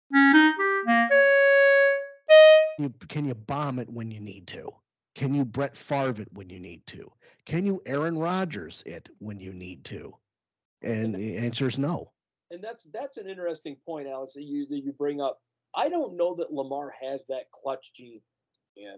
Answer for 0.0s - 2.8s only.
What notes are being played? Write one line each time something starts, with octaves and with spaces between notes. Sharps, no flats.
C#4
D#4
G4
A#3
C#5
D#5